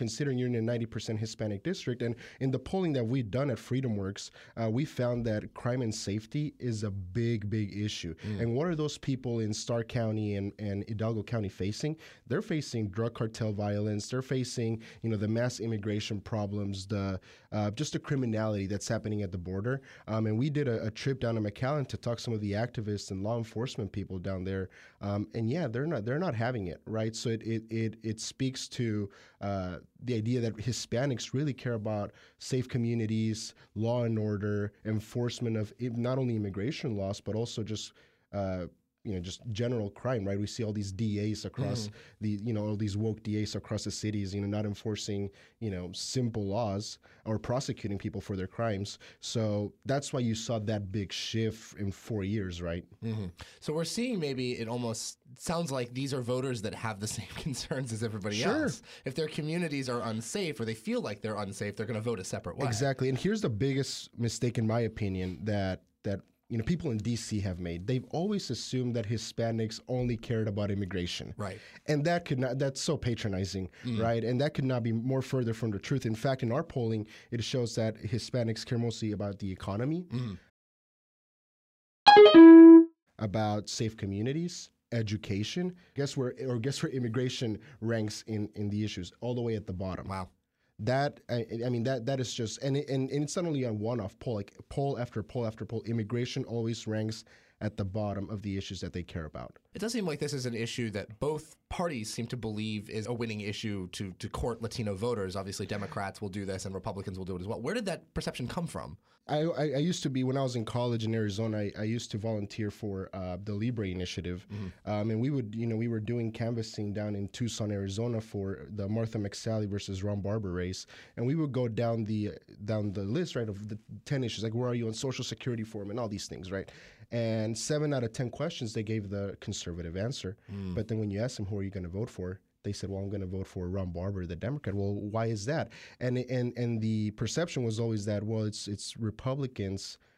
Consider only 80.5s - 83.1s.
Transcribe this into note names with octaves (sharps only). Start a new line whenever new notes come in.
G#5
G#4
D#5
E4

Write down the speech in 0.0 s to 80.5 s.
Considering you're in a 90% Hispanic district. And in the polling that we've done at FreedomWorks, uh, we found that crime and safety is a big, big issue. Mm. And what are those people in Starr County and, and Hidalgo County facing? They're facing drug cartel violence. They're facing, you know, the mass immigration problems, the uh, just the criminality that's happening at the border. Um, and we did a, a, trip down to McAllen to talk to some of the activists and law enforcement people down there. Um, and yeah, they're not they're not having it, right? So it it it, it speaks to uh, the idea that Hispanics really care about safe communities, law and order, enforcement of not only immigration laws, but also just uh, you know just general crime, right? We see all these DAs across mm. the you know all these woke DAs across the cities, you know, not enforcing you know simple laws or prosecuting people for their crimes. So that's why you saw that big shift in four years, right? Mm-hmm. So we're seeing maybe it almost sounds like these are voters that have the same concerns as everybody sure. else. If their communities are unsafe or they feel like they're unsafe, they're going to vote a separate way. Exactly. And here's the biggest mistake, in my opinion, that that you know people in DC have made. They've always assumed that Hispanics only cared about immigration. Right. And that could not that's so patronizing, mm. right? And that could not be more further from the truth. In fact, in our polling, it shows that Hispanics care mostly about the economy, mm.